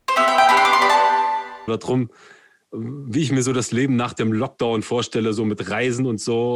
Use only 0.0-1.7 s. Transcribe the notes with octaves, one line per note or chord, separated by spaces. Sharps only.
C5
B3 E4 G4 E5
G5
G5
B3 D4 G4 B5
C6
D6
C6
B3 D4 G4 B5
A5